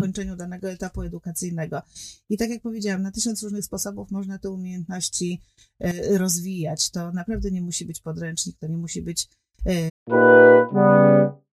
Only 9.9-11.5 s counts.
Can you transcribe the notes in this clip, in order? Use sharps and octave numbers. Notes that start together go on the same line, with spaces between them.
A#2 A#3 D#4 G4 B4
C#3 G3 B3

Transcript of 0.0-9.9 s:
ukończeniu danego etapu edukacyjnego. I tak jak powiedziałam, na tysiąc różnych sposobów można te umiejętności e, rozwijać. To naprawdę nie musi być podręcznik, to nie musi być E,